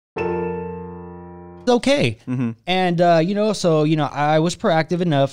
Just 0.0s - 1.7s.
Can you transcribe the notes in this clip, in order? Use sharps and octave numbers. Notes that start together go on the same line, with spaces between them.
F2 A4 A#4 E7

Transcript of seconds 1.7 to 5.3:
okay. Mm-hmm. And uh, you know, so you know, I was proactive enough.